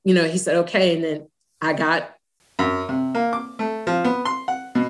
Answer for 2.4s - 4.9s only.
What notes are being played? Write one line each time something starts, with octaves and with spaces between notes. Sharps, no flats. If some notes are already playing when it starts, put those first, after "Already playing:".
F#2
C3
A#3
D6
A3
F3
B3
C6
F#5
B2